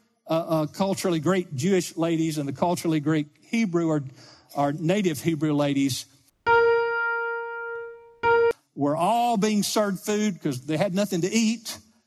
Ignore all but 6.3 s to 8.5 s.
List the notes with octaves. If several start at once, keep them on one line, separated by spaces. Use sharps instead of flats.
A#4
A#4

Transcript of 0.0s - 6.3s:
uh, uh, culturally Greek Jewish ladies and the culturally Greek Hebrew or, or native Hebrew ladies